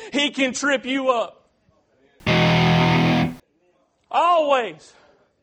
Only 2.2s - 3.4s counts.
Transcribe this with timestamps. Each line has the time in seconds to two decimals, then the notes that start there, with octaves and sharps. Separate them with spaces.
2.27 E2 B2